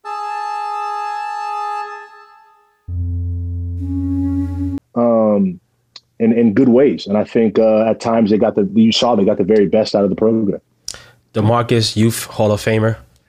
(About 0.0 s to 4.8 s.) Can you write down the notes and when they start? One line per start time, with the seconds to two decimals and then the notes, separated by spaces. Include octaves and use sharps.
0.05 G#4 A5 E6
2.88 F2
3.78 C#4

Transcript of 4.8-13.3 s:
um, in in good ways. And I think uh, at times they got the you saw they got the very best out of the program. DaMarcus Youth Hall of Famer,